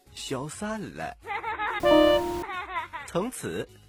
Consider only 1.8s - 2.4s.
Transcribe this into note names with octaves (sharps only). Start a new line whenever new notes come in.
F4 D5
D#4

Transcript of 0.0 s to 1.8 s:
消散了。